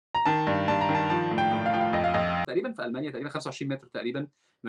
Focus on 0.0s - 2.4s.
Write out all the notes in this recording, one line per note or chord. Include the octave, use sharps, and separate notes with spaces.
A#5
D#3 A5
G2
G2 A5
A#5
D#3
A5
F3 A5
A2
G5
A2
F5
F3 G5
F5
F2 D#5
F5
F2 D#5